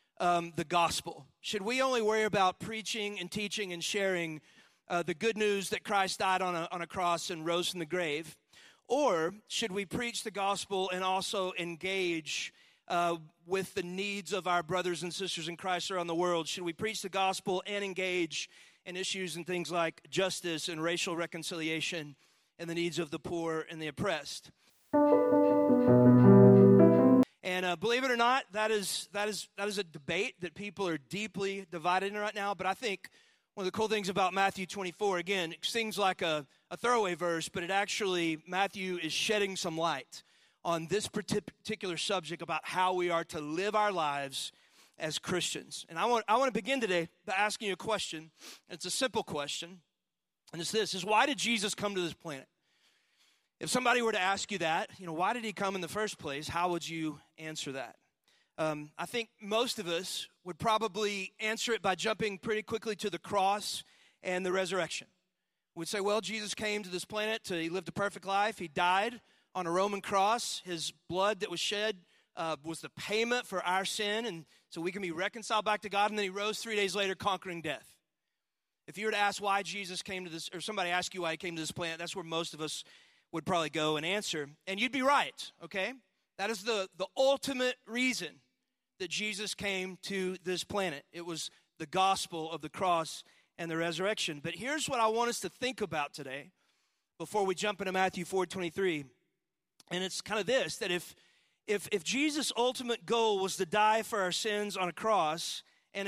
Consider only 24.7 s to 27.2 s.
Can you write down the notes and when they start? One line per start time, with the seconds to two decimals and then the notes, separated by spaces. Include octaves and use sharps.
24.93 D4
25.12 B4
25.32 D4
25.50 D4
25.69 B3
25.87 B2
26.06 B3
26.24 G3
26.43 B3
26.61 B3
26.79 E4
26.98 C4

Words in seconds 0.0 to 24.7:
um, the gospel? Should we only worry about preaching and teaching and sharing uh, the good news that Christ died on a, on a cross and rose from the grave? Or should we preach the gospel and also engage uh, with the needs of our brothers and sisters in Christ around the world? Should we preach the gospel and engage in issues and things like justice and racial reconciliation and the needs of the poor and the oppressed?